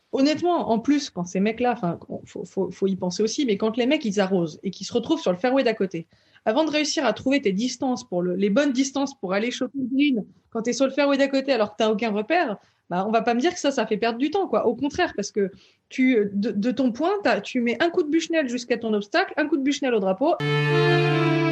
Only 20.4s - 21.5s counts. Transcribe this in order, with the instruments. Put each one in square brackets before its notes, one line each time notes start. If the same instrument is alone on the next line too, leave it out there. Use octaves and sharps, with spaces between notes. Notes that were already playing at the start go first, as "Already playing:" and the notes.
Already playing: [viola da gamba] D3 [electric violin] A4
[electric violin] F4
E4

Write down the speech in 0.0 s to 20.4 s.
honnêtement, en plus, quand ces mecs-là, faut, faut, y penser aussi, mais quand les mecs ils arrosent et qu'ils se retrouvent sur le fairway d'à côté, avant de réussir à trouver tes distances pour le, les bonnes distances pour aller choper le green, quand tu es sur le fairway d'à côté alors que t'as aucun repère, bah, on va pas me dire que ça, ça fait perdre du temps, quoi. Au contraire, parce que tu, de, ton point, tu mets un coup de Bushnell jusqu'à ton obstacle, un coup de Bushnell au drapeau,